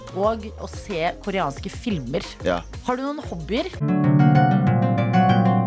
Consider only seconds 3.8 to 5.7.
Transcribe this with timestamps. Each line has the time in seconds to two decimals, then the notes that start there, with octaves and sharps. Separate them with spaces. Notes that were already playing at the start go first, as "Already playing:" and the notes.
Already playing: D3 A3
3.88 F#3
4.04 C3
4.19 A#3 F#5
4.35 C3 F#5
4.51 G3
4.67 A#2
4.82 C4
4.98 A#2 D5
5.13 F#3 F#5
5.29 A#2 G5
5.45 C4